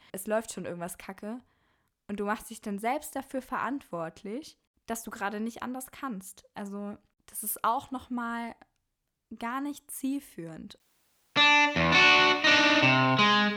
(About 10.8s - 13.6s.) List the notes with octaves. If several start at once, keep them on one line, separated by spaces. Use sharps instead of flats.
D4
E2
D4 F#4
D4 D#4
C3
G#3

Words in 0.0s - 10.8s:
Es läuft schon irgendwas kacke. Und du machst dich dann selbst dafür verantwortlich, dass du gerade nicht anders kannst. Also, das ist auch nochmal gar nicht zielführend.